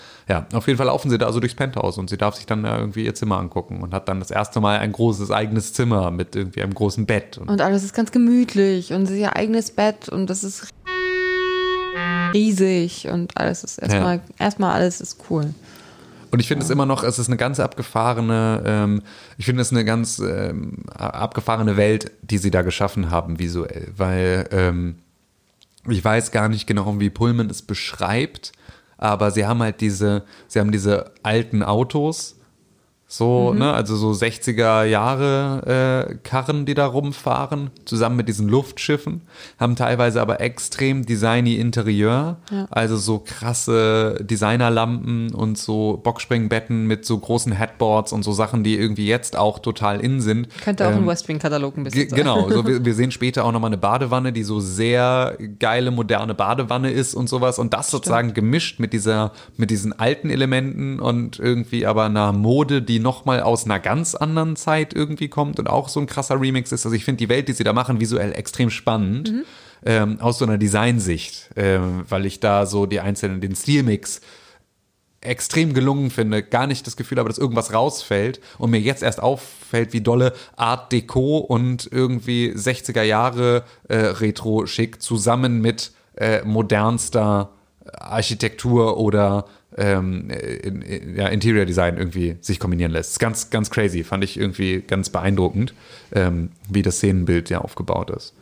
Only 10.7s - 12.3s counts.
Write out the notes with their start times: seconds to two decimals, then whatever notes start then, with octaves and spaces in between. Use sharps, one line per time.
10.86 F#4
11.94 F3